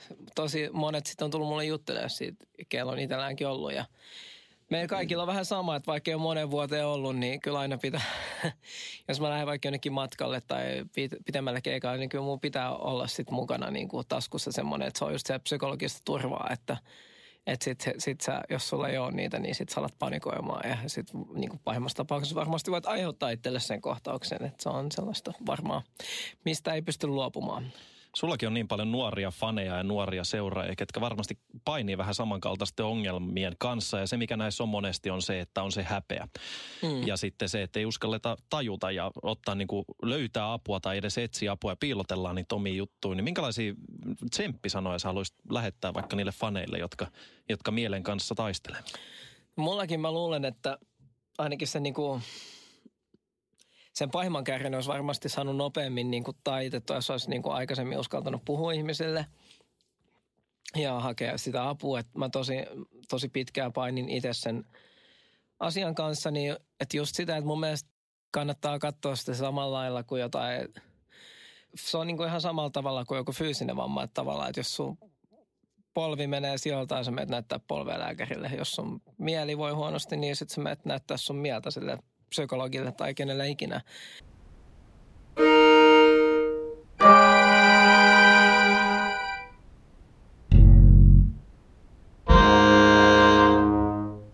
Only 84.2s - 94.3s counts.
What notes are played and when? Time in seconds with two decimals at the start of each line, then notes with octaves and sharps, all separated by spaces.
85.38 D#4 A#4
87.01 G#3 B4 C#5 D#5 G5 B5 D6 D7
90.52 F#1 A2
92.30 D2 G#2 A#3 C5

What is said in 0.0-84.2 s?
tosi monet sitten on tullut mulle juttelemaan siitä, kello on itselläänkin ollut ja Meillä kaikilla on vähän sama, että vaikka ei ole monen vuoteen ollut, niin kyllä aina pitää, jos mä lähden vaikka jonnekin matkalle tai pitemmälle keikalle, niin kyllä mun pitää olla sitten mukana niin kuin taskussa semmoinen, että se on just se psykologista turvaa, että– että sit, sit sä, jos sulla ei ole niitä, niin sit sä alat panikoimaan ja sit niin pahimmassa tapauksessa varmasti voit aiheuttaa itselle sen kohtauksen. Että se on sellaista varmaan, mistä ei pysty luopumaan. Sullakin on niin paljon nuoria faneja ja nuoria seuraajia, ketkä varmasti painii vähän samankaltaisten ongelmien kanssa. Ja se, mikä näissä on monesti, on se, että on se häpeä. Mm. Ja sitten se, että ei uskalleta tajuta ja ottaa niin kuin löytää apua tai edes etsiä apua ja piilotellaan niitä omia juttuja. Niin minkälaisia tsemppisanoja sä haluaisit lähettää vaikka niille faneille, jotka, jotka mielen kanssa taistelee? Mullakin mä luulen, että ainakin se niin kuin sen pahimman kärjen olisi varmasti saanut nopeammin niin kuin taitettua, jos olisi niin kuin aikaisemmin uskaltanut puhua ihmisille ja hakea sitä apua. Että mä tosi, tosi pitkään painin itse sen asian kanssa, niin että just sitä, että mun mielestä kannattaa katsoa sitä samalla lailla kuin jotain, se on niin kuin ihan samalla tavalla kuin joku fyysinen vamma, että tavallaan, että jos sun polvi menee sijoiltaan, sä menet näyttää polvea lääkärille. Jos sun mieli voi huonosti, niin sitten sä menet näyttää sun mieltä sille psykologille tai kenelle ikinä.